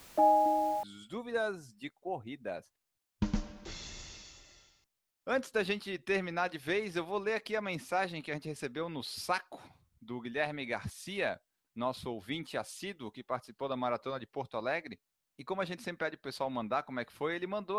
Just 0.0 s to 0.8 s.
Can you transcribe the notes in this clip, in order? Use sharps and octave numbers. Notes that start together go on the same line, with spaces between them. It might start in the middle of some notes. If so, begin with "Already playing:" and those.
D#4 D#5 G#5
D#4